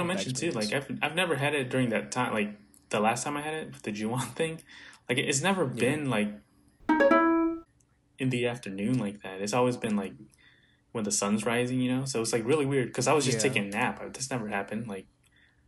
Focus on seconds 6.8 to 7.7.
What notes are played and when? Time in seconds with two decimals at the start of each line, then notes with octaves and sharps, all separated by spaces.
6.89 D#4
7.00 C#5
7.11 E4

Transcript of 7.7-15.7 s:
in the afternoon like that. It's always been like when the sun's rising. You know. So it's like really weird because I was just Yeah. taking a nap. This never happened. Like